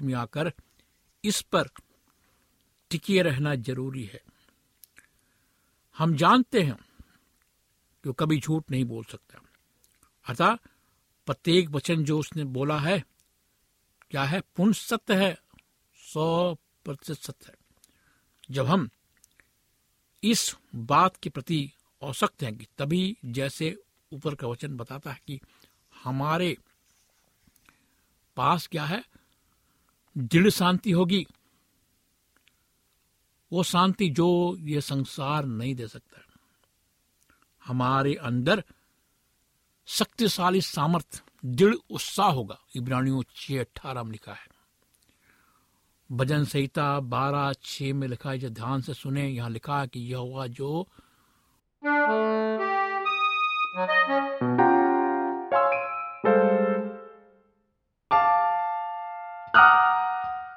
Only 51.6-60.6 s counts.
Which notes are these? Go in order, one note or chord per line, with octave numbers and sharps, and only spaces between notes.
D4
A3
G4
D#6
F#3
D#5
C#4
B2
C#4 F4 G4 F#5 G5 A#5
C#5 F5 G#5 C6 E6
D7 D#7
G3 G#3 A4 C5 F5
F5 A5 D6
F#5 A#5 D6 D#6 F6 F#6